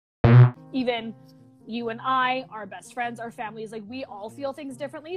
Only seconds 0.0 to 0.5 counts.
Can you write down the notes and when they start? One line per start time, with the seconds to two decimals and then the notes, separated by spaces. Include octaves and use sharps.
0.24 A#2
0.33 B2